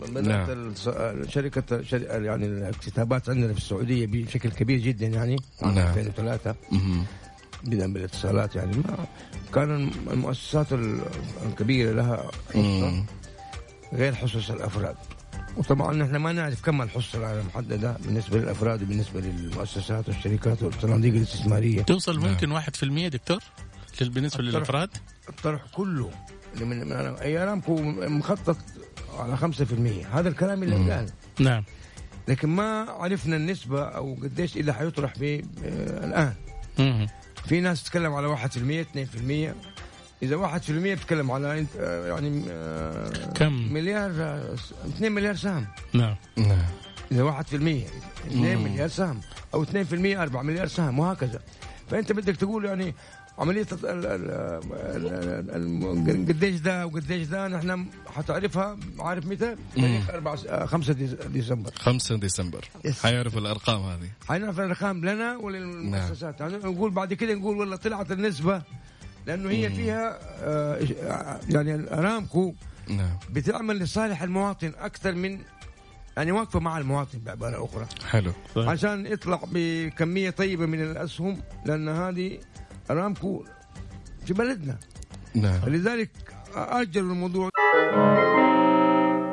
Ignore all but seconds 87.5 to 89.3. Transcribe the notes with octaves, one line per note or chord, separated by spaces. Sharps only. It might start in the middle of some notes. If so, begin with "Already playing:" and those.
G#4 D5 B5 E6
D#3 A4 B4
G#2 C#3 G3 G#3
F2 D#5 C6
C3 F#3 C4 D#4